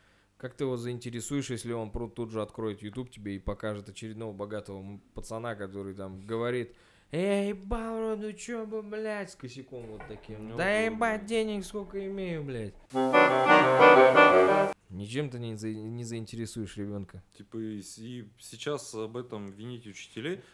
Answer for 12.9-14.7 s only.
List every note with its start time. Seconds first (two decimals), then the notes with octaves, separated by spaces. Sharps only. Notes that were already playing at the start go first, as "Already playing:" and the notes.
12.94 C3
13.11 D#3 F#3 B3 D4
13.28 C3
13.45 D#3 F#3 B3 D4
13.62 C3
13.79 D#3 F#3 B3 D4
13.95 C3
14.14 D#3 F#3 B3 D4
14.30 F#2
14.47 D#3 G3